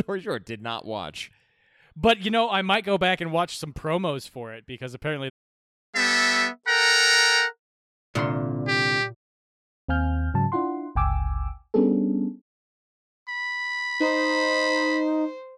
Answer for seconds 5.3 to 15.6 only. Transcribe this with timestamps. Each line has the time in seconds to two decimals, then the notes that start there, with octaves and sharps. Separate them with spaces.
5.96 G3 B3 A4 E5
6.68 A4 A#4 F#5 G5 A#5
8.15 C2 A#2 D3 C6
8.68 G4
9.88 D#2 C4 F5 G#5 F6 G6
10.34 G#2 C#3 F#3 A5
10.52 D4 E4 F4 F#5 C6
10.95 G1 C#2 G5 G#5 D6 E6
11.74 G3 B3 C#4 D4 G#4 A4
13.29 B5
14.00 D#4 C5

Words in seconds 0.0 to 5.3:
story short, did not watch. But you know, I might go back and watch some promos for it because apparently